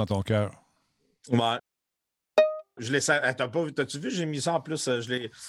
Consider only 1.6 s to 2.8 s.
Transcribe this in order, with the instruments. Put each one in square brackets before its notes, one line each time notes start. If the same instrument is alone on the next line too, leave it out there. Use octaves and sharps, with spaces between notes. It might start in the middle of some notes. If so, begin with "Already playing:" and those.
[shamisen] D#5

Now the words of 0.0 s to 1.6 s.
à ton cœur. Ouais,